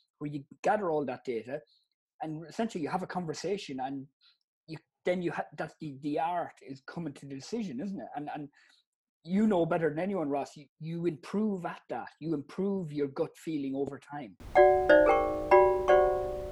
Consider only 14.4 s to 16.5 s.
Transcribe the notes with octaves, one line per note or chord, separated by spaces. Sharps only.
F#4 D5 F#5
D#4 C5 D5 E5
G#4 A#4 G5 C#6
F#4 G4 D5 G5 B5
F#4 G4 C5 D5 F#5 C#6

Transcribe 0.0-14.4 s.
where you gather all that data, and essentially you have a conversation, and you then you have that's the the art is coming to the decision, isn't it? And and you know better than anyone, Ross. You, you improve at that. You improve your gut feeling over time.